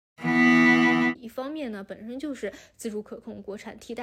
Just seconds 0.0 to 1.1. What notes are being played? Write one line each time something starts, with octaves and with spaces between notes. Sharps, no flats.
E3 B3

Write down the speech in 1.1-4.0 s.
一方面呢，本身就是自主可控、国产替代。